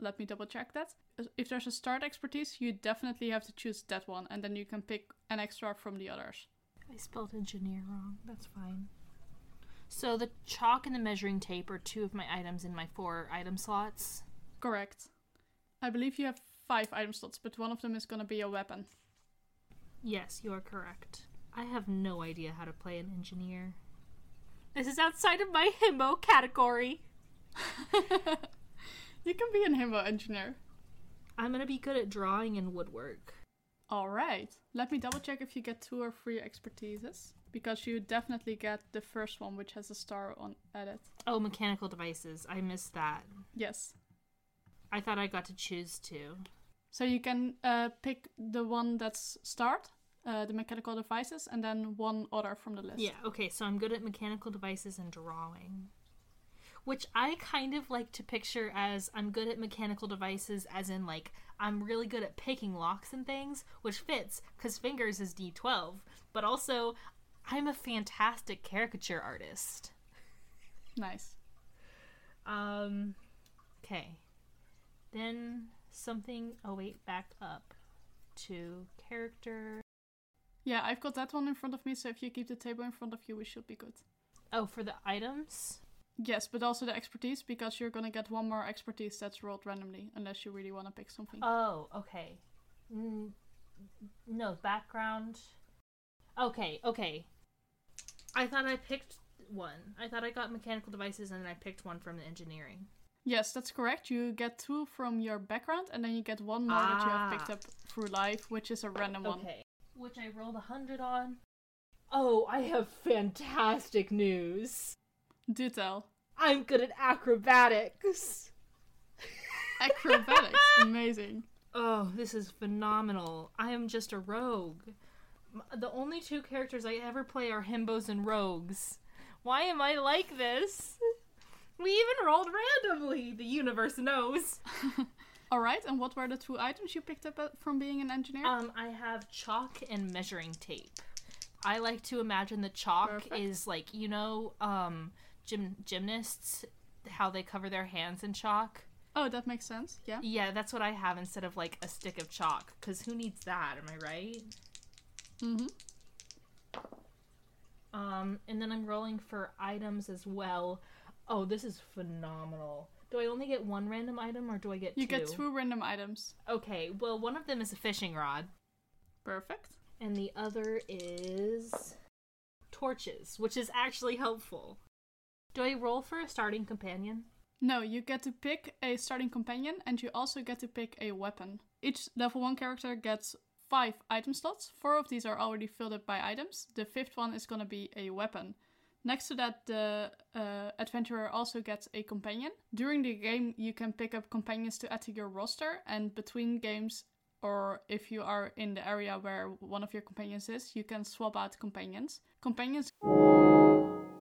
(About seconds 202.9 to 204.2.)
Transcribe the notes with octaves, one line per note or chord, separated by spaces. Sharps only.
C#2 G#2 D#3 F#3 G#4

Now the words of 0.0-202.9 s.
Let me double check that. If there's a start expertise, you definitely have to choose that one, and then you can pick an extra from the others. I spelled engineer wrong. That's fine. So the chalk and the measuring tape are two of my items in my four item slots. Correct. I believe you have five item slots, but one of them is gonna be a weapon. Yes, you are correct. I have no idea how to play an engineer. This is outside of my himbo category. You can be an himbo engineer. I'm gonna be good at drawing and woodwork. Alright. Let me double check if you get two or three expertises. Because you definitely get the first one, which has a star on at it. Oh, mechanical devices. I missed that. Yes. I thought I got to choose two. So you can uh, pick the one that's start, uh, the mechanical devices, and then one other from the list. Yeah, okay, so I'm good at mechanical devices and drawing. Which I kind of like to picture as I'm good at mechanical devices, as in, like, I'm really good at picking locks and things, which fits, because fingers is D12. But also, I'm a fantastic caricature artist. Nice. Um, okay. Then something, oh wait, back up to character. Yeah, I've got that one in front of me, so if you keep the table in front of you, we should be good. Oh, for the items? Yes, but also the expertise, because you're gonna get one more expertise that's rolled randomly, unless you really want to pick something. Oh, okay. Mm, no, background. Okay, okay. I thought I picked one. I thought I got mechanical devices and then I picked one from the engineering. Yes, that's correct. You get two from your background, and then you get one more that you have Ah. picked up through life, which is a random one. Okay. Which I rolled a hundred on. Oh, I have fantastic news. Do tell. I'm good at acrobatics. Acrobatics, amazing. Oh, this is phenomenal. I am just a rogue. The only two characters I ever play are himbos and rogues. Why am I like this? We even rolled randomly. The universe knows. All right, and what were the two items you picked up uh, from being an engineer? Um, I have chalk and measuring tape. I like to imagine the chalk Perfect. is like you know, um, gym gymnasts how they cover their hands in chalk. oh, that makes sense. Yeah. Yeah, that's what I have instead of like a stick of chalk. Cause who needs that? Am I right? Mm-hmm. Um, and then I'm rolling for items as well. Oh, this is phenomenal. Do I only get one random item or do I get You two? get two random items. Okay, well, one of them is a fishing rod, Perfect. and the other is torches, which is actually helpful. Do I roll for a starting companion? No, you get to pick a starting companion, and you also get to pick a weapon. Each level 1 character gets 5 item slots. 4 of these are already filled up by items. The fifth one is gonna be a weapon. Next to that, the uh, adventurer also gets a companion. During the game, you can pick up companions to add to your roster, and between games, or if you are in the area where one of your companions is, you can swap out companions. Companions